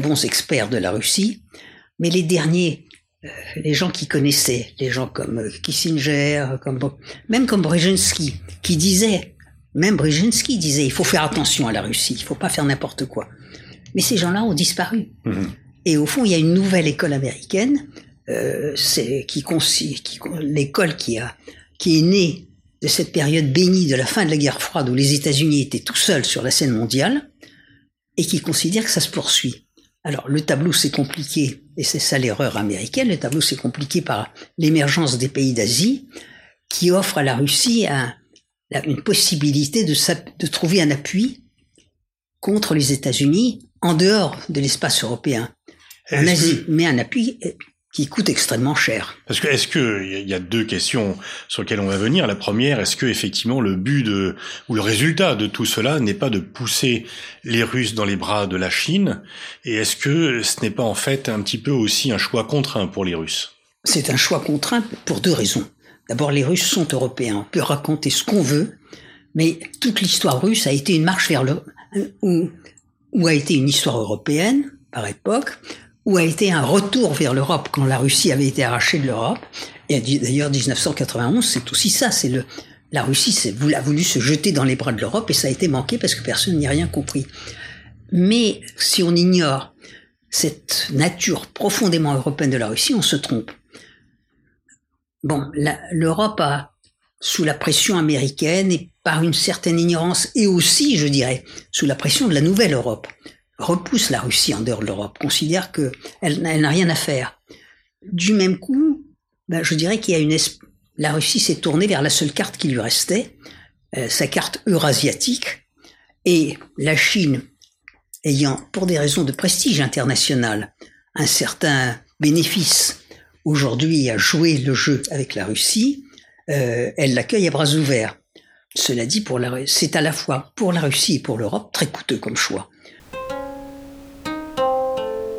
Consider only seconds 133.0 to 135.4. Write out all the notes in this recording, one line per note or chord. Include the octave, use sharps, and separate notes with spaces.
C5
C#4
D#4
C4
A3